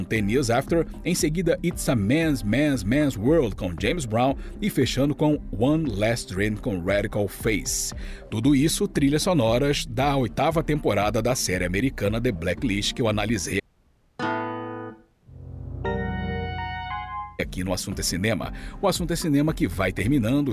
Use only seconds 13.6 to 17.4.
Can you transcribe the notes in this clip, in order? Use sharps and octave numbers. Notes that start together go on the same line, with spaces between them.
A2 B3
F1 A#1
G3 A#4 F#5 A#6
A#5
G#5 C6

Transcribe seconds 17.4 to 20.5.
aqui no Assunto é Cinema. O Assunto é Cinema que vai terminando.